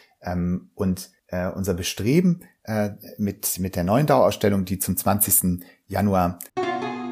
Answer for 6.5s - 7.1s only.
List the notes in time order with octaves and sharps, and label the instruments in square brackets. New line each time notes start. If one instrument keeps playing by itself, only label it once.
[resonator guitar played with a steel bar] F#4
[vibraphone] B3 [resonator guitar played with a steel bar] F4
[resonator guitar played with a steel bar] G#4
[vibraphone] F4 A#4 F5